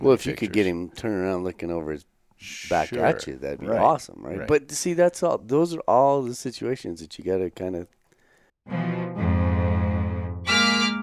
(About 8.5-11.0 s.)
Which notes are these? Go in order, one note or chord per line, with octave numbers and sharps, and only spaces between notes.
B2 E3 F3
F2 G#2
G#3 A#3 D6 F6 B6